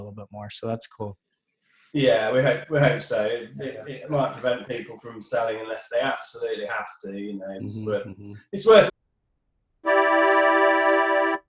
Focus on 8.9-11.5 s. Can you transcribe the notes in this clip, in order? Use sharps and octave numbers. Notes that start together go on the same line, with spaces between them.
E4 G4 D5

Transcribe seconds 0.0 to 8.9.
little bit more. So that's cool. Yeah, we hope we hope so. It, it, it might prevent people from selling unless they absolutely have to. You know, it's Mhm, worth mhm. it's worth